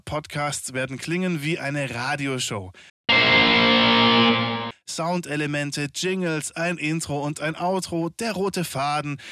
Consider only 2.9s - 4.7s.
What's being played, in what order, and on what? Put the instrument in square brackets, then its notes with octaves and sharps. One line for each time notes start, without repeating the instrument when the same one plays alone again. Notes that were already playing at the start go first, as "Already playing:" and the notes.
[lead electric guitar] A#3 C5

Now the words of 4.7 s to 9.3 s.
Soundelemente, Jingles, ein Intro und ein Outro, der rote Faden,